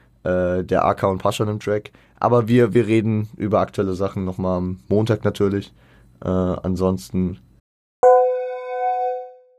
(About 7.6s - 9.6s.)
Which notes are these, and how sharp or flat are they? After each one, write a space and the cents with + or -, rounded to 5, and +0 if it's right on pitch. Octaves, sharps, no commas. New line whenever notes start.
B4 +40 F#5 +0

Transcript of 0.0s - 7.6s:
Äh, der AK und Pascha Track. Aber wir, wir reden über aktuelle Sachen nochmal am Montag natürlich. Äh, ansonsten,